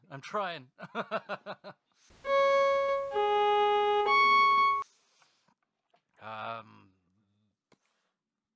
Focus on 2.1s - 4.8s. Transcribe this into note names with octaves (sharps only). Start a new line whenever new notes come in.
C#5
G#4
C#6